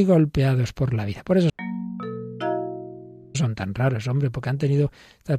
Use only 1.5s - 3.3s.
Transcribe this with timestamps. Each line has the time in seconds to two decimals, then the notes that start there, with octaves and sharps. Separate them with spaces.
1.59 F#3 A#3
2.00 B2 A4
2.40 E4 F#4 D#5 F5 A#5 G#6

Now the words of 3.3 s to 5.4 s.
son tan raros, hombre, porque han tenido estas